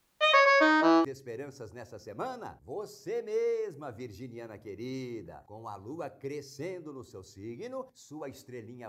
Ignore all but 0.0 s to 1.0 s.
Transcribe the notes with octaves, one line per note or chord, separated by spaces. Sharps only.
D#5
C#5
C#5
D#4
E3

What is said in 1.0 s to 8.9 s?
e esperanças nessa semana? Você mesma, virginiana querida. Com a lua crescendo no seu signo, sua estrelinha